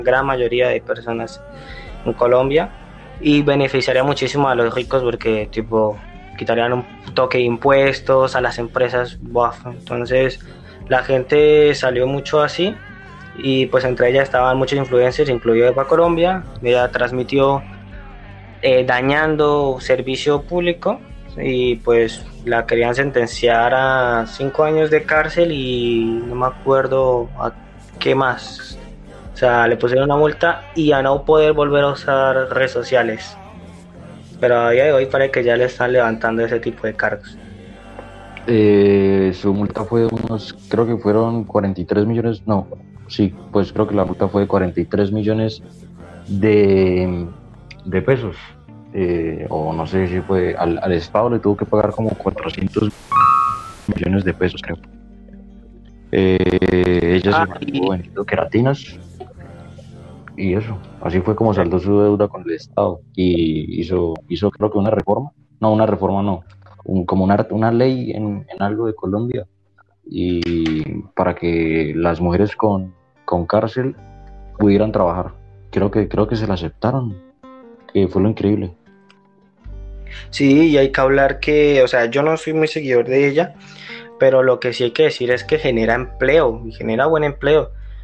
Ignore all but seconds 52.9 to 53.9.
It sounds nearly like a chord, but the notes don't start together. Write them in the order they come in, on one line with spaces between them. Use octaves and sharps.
C#6 D#6 E6